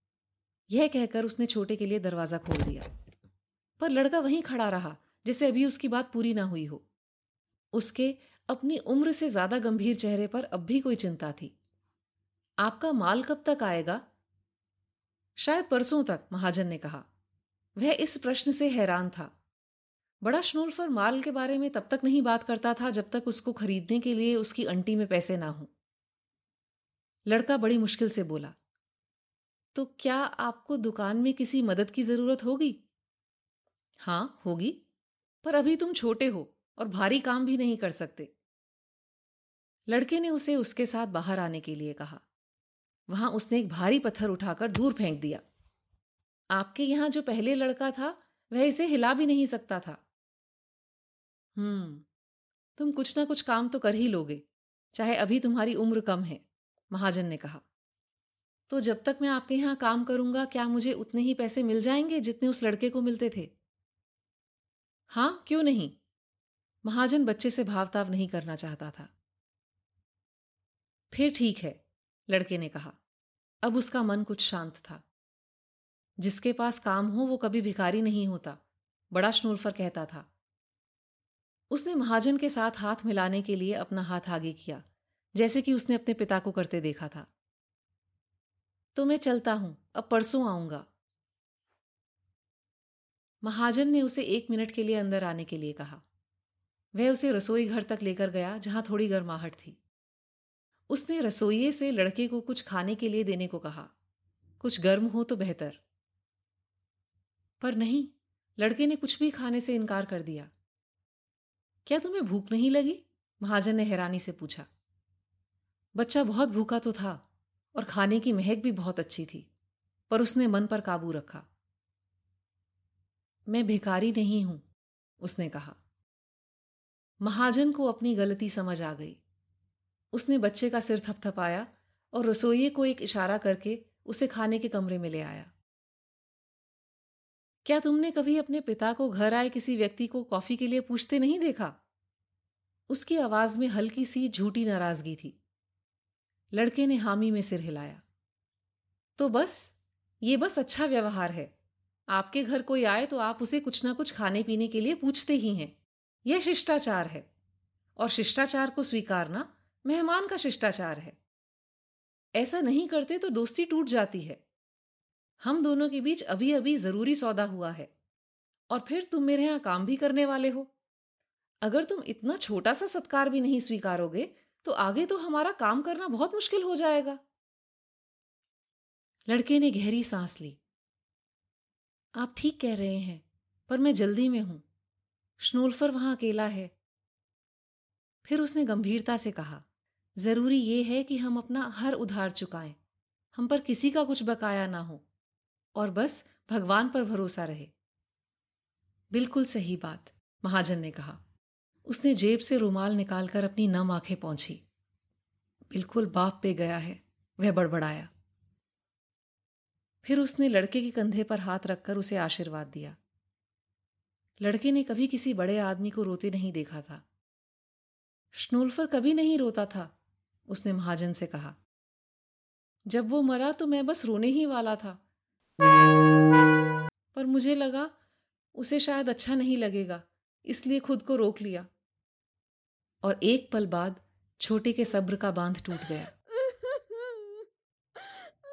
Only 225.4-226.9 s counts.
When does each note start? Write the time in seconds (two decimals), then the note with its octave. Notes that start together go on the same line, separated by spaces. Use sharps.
225.61 D#3 C#5
226.32 B4